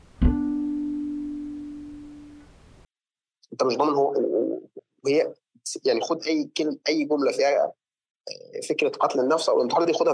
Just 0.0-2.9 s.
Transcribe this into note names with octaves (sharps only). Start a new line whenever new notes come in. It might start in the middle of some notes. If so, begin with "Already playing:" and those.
B3 D4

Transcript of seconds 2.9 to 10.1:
انت مش ضامن هو وهي يعني خد أي كلمه أي جملة فيها آه، فكرة قتل النفس أو الانتحار دي خدها